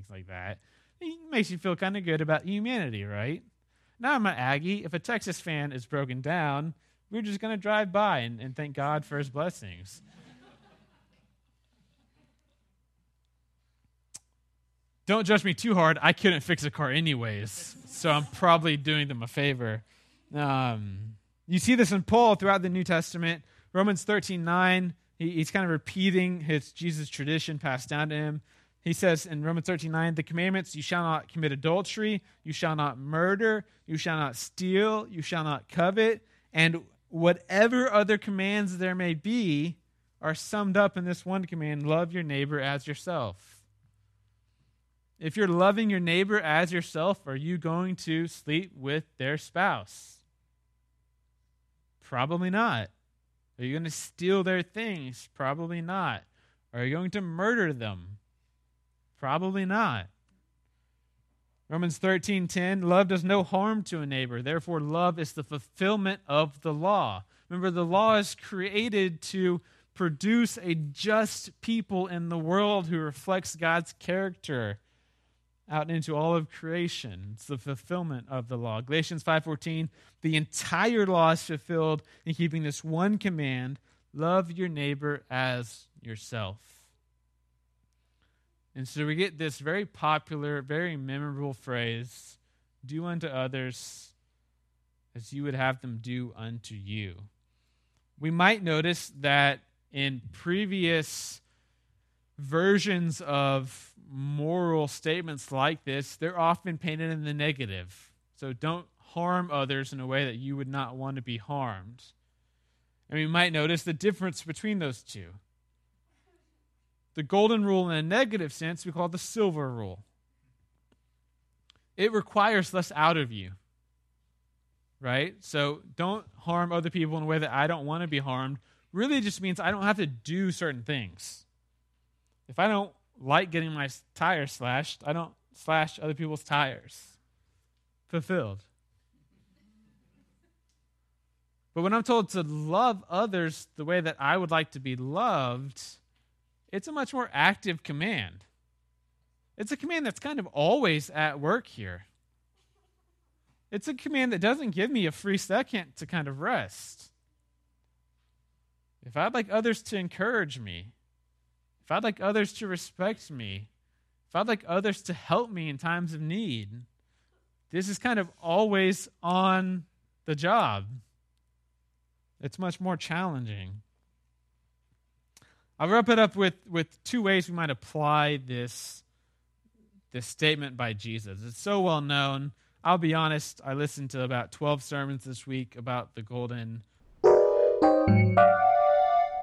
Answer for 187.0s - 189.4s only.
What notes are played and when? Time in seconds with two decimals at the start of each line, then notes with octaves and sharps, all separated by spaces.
187.24 F#4 G#4 A#4 B4 D5 D#5
187.82 D#4 C5 C#5 D#5 G5
188.08 G#2 F#3 C#7
188.37 D5 F5 F#5 D6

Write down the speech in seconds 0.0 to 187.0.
things like that. It makes you feel kind of good about humanity, right? Now I'm an Aggie. If a Texas fan is broken down, we're just going to drive by and, and thank God for his blessings. Don't judge me too hard. I couldn't fix a car anyways, so I'm probably doing them a favor. Um, you see this in Paul throughout the New Testament. Romans 13 9, he, he's kind of repeating his Jesus tradition passed down to him. He says in Romans 13 9, the commandments you shall not commit adultery, you shall not murder, you shall not steal, you shall not covet, and whatever other commands there may be are summed up in this one command love your neighbor as yourself. If you're loving your neighbor as yourself, are you going to sleep with their spouse? Probably not. Are you going to steal their things? Probably not. Are you going to murder them? Probably not. Romans 13:10 Love does no harm to a neighbor. Therefore love is the fulfillment of the law. Remember the law is created to produce a just people in the world who reflects God's character out into all of creation. It's the fulfillment of the law. Galatians 5:14, the entire law is fulfilled in keeping this one command, love your neighbor as yourself. And so we get this very popular, very memorable phrase, do unto others as you would have them do unto you. We might notice that in previous versions of moral statements like this, they're often painted in the negative. So don't harm others in a way that you would not want to be harmed. And we might notice the difference between those two. The golden rule in a negative sense we call it the silver rule. it requires less out of you. Right? So don't harm other people in a way that I don't want to be harmed. Really just means I don't have to do certain things. If I don't like getting my tires slashed, I don't slash other people's tires. Fulfilled. But when I'm told to love others the way that I would like to be loved, it's a much more active command. It's a command that's kind of always at work here. It's a command that doesn't give me a free second to kind of rest. If I'd like others to encourage me, if I'd like others to respect me, if I'd like others to help me in times of need, this is kind of always on the job. It's much more challenging. I'll wrap it up with, with two ways we might apply this, this statement by Jesus. It's so well known. I'll be honest, I listened to about 12 sermons this week about the golden